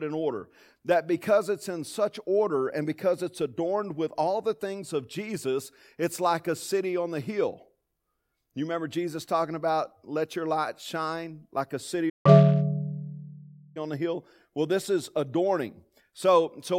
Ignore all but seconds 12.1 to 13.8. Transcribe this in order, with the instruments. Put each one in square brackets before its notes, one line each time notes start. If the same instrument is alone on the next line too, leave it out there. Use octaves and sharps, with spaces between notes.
[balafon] D3 F#3 G#4 E5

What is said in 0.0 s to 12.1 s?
in order. That because it's in such order and because it's adorned with all the things of Jesus, it's like a city on the hill. You remember Jesus talking about let your light shine like a city